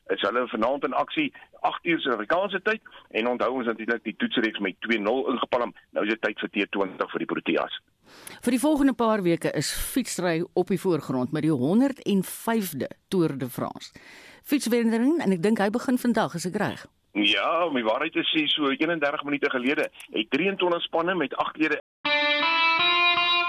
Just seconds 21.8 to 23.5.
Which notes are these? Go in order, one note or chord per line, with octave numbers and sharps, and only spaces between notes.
D4
E4
F4
F4